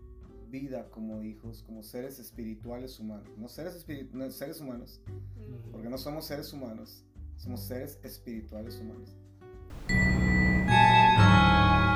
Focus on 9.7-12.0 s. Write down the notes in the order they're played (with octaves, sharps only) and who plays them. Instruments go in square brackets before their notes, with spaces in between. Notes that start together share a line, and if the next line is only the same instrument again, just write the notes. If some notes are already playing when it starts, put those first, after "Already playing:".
[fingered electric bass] D1 B1 [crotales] B6
[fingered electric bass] A#2 F#3 [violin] G#5 A5 [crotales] G#6 C#7
[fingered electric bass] D1 [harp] G#2 F#3 E6 [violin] G#5 [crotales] C#6 F6 G#6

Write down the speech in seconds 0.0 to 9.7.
vida como hijos, como seres espirituales humanos. No seres, seres humanos, porque no somos seres humanos, somos seres espirituales humanos.